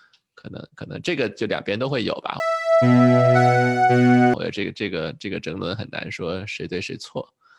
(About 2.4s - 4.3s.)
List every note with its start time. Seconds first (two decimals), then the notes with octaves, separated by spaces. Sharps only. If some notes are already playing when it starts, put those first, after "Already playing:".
Already playing: E5
2.81 B2
3.35 F#5
3.89 B2 F#5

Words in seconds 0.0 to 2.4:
可能可能这个就两边都会有吧。